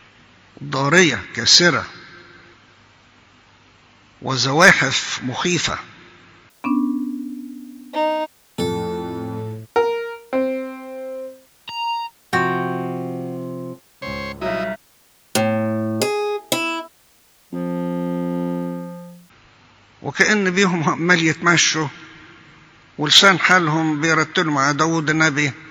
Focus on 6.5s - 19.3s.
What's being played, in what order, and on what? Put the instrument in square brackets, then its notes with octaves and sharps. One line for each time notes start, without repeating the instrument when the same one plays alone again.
[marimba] B3 C#4 D4
[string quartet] D#4
[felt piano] F2 [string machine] A2 [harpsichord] A4
[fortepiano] A#4
C4
[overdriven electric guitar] A#5
[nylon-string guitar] C3 F3 [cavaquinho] F#4 G5
[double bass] C#2 G#2 [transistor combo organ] C5 C#5
[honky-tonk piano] B1 F#3 [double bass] G3 [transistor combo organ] E4 D#5 [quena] E5
[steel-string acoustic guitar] A2
G#4
E4
[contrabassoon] F2 [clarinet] F3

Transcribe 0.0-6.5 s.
ضارية كاسرة وزواحف مخيفة